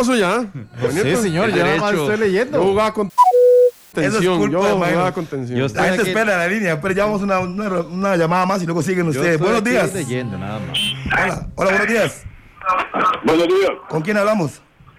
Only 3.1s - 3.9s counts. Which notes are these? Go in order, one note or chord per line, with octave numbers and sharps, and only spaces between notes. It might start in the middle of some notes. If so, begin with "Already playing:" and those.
B5
F#5
B4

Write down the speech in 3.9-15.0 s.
tensión. yo jugaba con tensión. la gente espera la línea, pero ya vamos una, una, llamada más y luego siguen ustedes. Buenos días. leyendo, nada más. Hola, hola, buenos días. Buenos días. ¿Con quién hablamos?